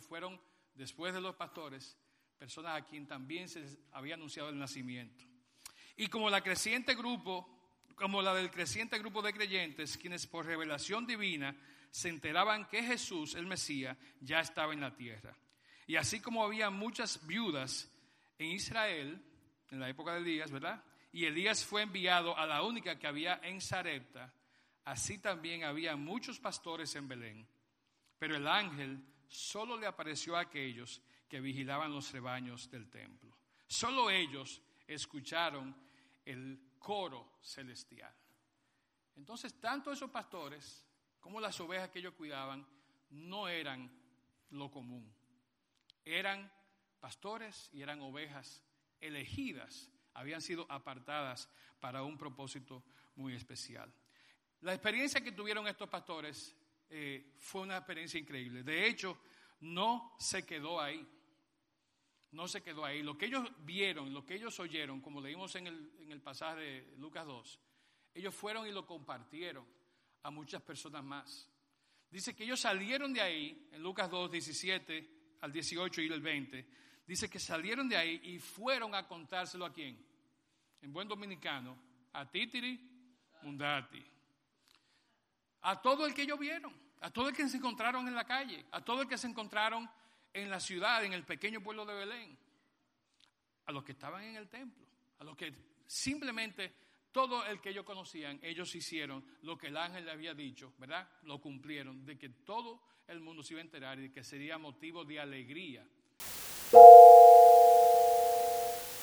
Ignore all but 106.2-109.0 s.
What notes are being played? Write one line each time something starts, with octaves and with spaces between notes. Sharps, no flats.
A#4 B4 F5 G#5